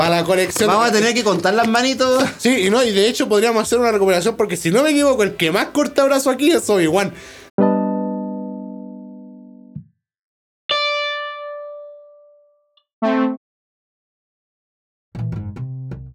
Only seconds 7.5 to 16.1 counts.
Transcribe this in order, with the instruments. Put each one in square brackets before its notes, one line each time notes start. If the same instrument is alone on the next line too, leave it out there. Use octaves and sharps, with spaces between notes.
[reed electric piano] G3 B3 D4 B4 D#5 A5
[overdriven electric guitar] D5
[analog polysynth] A3 C4
[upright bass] A#2 E3
F#1 G#2
C3 C4
C2